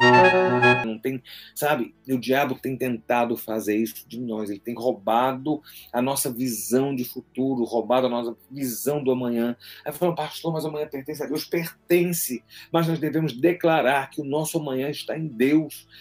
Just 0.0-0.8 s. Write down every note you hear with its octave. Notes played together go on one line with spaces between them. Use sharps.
B2 A#5
A5
F#3
G#5
F#3
B2
B2 G#5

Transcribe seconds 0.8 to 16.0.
não tem. Sabe? E o diabo tem tentado fazer isso de nós. Ele tem roubado a nossa visão de futuro, roubado a nossa visão do amanhã. Aí falando, pastor, mas amanhã pertence a Deus. Pertence. Mas nós devemos declarar que o nosso amanhã está em Deus.